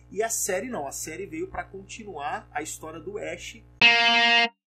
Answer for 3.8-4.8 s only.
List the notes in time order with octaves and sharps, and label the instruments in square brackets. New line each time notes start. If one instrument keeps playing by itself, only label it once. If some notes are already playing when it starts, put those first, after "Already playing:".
[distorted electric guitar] A#3